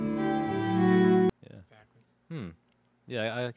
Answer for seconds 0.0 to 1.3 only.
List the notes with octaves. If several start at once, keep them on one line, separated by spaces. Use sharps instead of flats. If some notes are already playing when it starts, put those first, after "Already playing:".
Already playing: D2 D3 A3 E4
G4
A2 F#3 A3 E4 G4
F#4